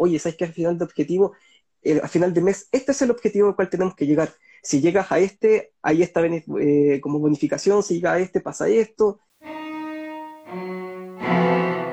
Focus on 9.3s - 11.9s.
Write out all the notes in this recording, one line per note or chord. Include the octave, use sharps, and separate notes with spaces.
D#4
F#3
C3 E3 F3 B3 F#4 A4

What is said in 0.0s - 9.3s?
Oye, ¿sabes que al final de objetivo, eh, al final de mes, este es el objetivo al cual tenemos que llegar? Si llegas a este, ahí está eh, como bonificación, si llegas a este, pasa esto,